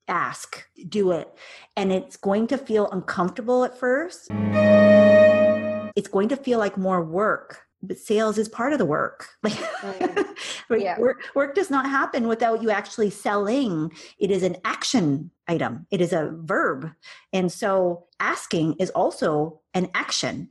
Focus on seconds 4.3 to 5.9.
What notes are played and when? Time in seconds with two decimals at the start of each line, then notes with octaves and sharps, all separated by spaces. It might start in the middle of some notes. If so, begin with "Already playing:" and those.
Already playing: G#2 F#3 A3 C#4
4.55 D#5